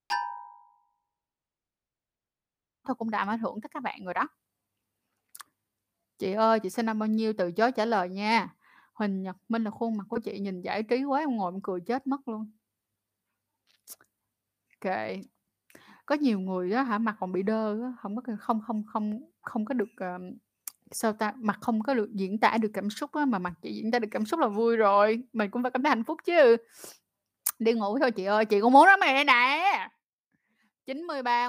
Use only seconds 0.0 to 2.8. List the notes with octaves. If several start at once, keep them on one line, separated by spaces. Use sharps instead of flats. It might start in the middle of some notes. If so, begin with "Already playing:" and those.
G#5 A#5 B5 G6 A6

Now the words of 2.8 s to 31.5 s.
thôi cũng đã ảnh hưởng tới các bạn rồi đó. Chị ơi, chị sinh năm bao nhiêu? Từ chối trả lời nha. Huỳnh Nhật Minh là khuôn mặt của chị nhìn giải trí quá, em ngồi em cười chết mất luôn. Kệ. Có nhiều người đó hả, mặt còn bị đơ á, không có không không không không có được, uh, sao ta, mặt không có được diễn tả được cảm xúc á, mà mặt chị diễn tả được cảm xúc là vui rồi, mình cũng phải cảm thấy hạnh phúc chứ. Đi ngủ thôi chị ơi, chị cũng muốn lắm mày đây nè. 93